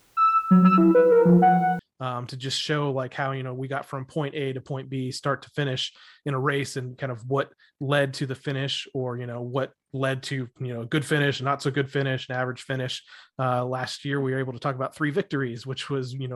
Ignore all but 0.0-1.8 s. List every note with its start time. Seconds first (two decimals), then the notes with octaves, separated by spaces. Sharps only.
0.17 E6
0.51 F#3
0.65 E6
0.78 E4
0.95 B4
1.12 A#4
1.25 F3
1.42 F#5